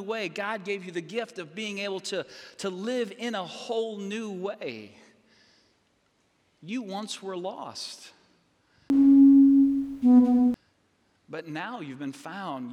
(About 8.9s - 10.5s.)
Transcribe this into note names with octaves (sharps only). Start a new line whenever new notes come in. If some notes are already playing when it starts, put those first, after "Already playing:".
Already playing: C#4
B3
B3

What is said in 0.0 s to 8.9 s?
way. God gave you the gift of being able to, to live in a whole new way. You once were lost,